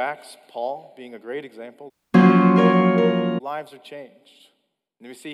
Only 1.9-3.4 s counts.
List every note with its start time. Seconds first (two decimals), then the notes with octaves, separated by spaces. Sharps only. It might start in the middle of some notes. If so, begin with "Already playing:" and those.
2.14 F3 F#3 A#3 C#4 F4 C5
2.56 F4 A#4 C#5
2.98 A#4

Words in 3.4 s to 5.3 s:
lives are changed. And we see